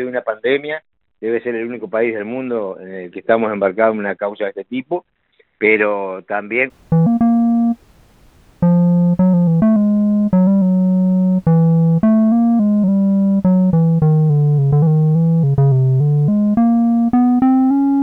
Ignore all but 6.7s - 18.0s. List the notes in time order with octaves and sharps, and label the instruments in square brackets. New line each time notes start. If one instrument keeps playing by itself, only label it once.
[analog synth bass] E3
A#3
A#3
F3
F#3
F3
E3
A3
G#3
F#3
G3
F#3
E3
A3
A#3
G#3
F#3
G3
F#3
E3
D#3
D3
C#3
D3
E3
D#3
E3
C#3
C#3
C3
D3
G#3
A#3
B3
C4
C#4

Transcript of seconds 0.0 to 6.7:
de una pandemia debe ser el único país del mundo en el que estamos embarcados en una causa de este tipo, pero también